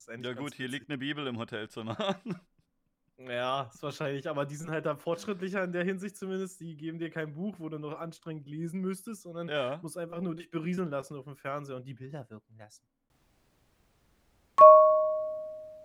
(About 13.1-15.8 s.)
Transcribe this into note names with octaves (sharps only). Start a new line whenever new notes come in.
D#5 C#6